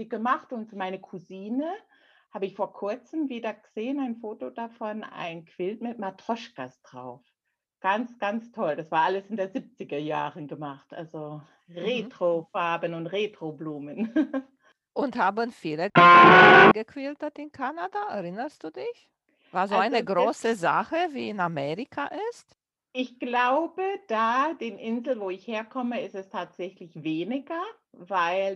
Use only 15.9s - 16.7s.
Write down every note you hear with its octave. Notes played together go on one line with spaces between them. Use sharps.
F3 F4
A2
F4
F3 F#4
G#4
A2
G4